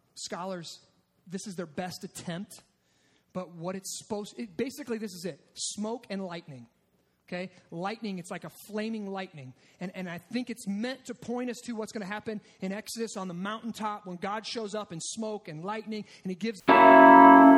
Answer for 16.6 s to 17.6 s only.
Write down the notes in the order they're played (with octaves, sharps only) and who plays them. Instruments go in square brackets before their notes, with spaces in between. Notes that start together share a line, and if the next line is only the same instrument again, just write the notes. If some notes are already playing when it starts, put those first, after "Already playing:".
[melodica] A#3 E4 A4 [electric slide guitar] C#4 F#4 E5